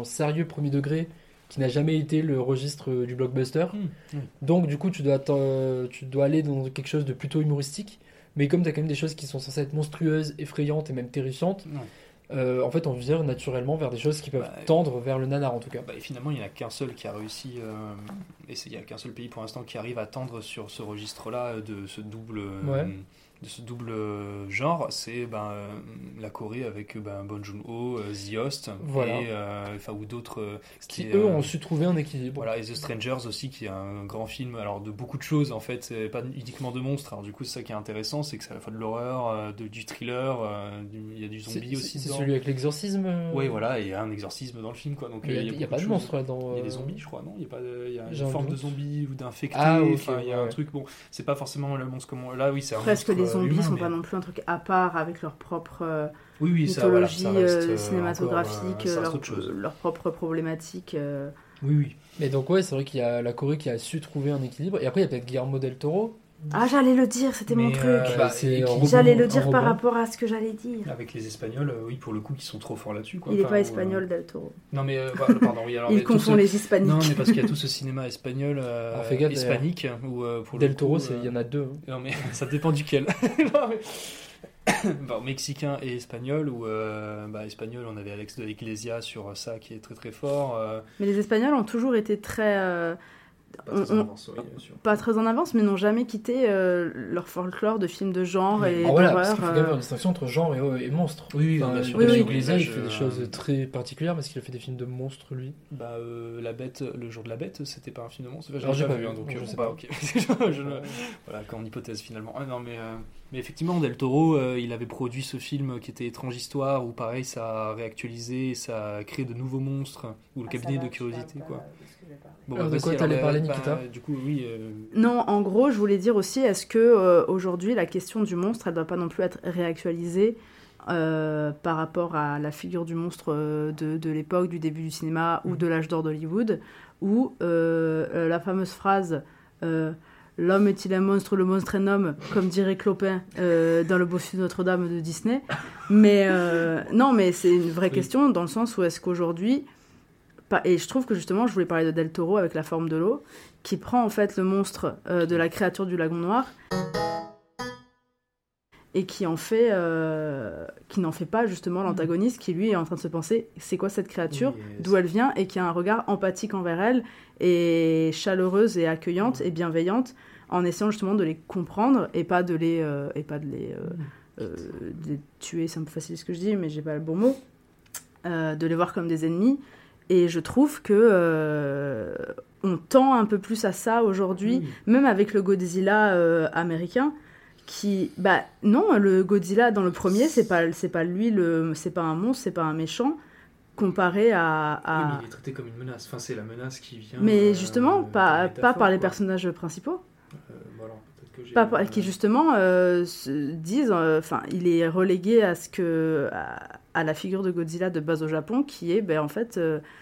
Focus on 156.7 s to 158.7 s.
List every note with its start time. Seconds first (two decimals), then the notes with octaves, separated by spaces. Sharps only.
156.71 D#3 F#3
156.94 E3 G#3
157.59 B3